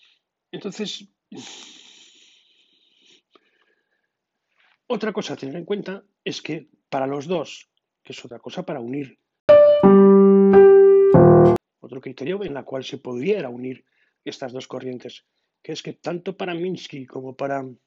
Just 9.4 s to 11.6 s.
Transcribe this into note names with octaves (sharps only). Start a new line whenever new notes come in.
D5
G3
G4
D#1